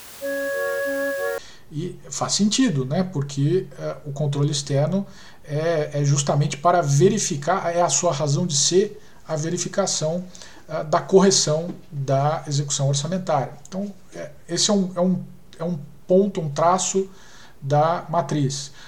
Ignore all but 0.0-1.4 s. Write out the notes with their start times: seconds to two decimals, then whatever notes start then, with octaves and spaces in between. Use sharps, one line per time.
0.21 C#4 C#5
0.53 F#4 A#4
0.84 C#4
1.17 F#4 A#4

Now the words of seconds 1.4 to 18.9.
E faz sentido, né? porque uh, o controle externo é, é, justamente para verificar, é a sua razão de ser a verificação uh, da correção da execução orçamentária. Então, é, esse é um, é, um, é um ponto, um traço da matriz.